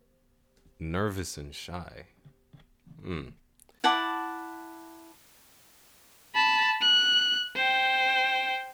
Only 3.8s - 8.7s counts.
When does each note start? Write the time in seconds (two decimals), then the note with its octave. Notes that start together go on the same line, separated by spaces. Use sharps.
3.84 E4 F#5 A5 D6
6.35 A5 B5
6.81 F#6
7.56 C5 G5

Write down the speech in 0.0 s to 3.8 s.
nervous and shy? Hmm.